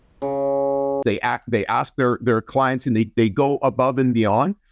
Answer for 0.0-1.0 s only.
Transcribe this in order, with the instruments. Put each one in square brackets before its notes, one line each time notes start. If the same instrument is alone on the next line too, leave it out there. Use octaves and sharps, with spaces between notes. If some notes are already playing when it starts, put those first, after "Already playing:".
[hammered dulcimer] C#3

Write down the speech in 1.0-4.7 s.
They act they ask their their clients and they they go above and beyond.